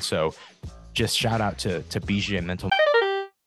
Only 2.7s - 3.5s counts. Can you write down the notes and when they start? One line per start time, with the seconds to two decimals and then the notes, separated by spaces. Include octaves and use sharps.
2.72 G5
2.79 D#5
2.87 D5
2.94 A#4
3.02 G4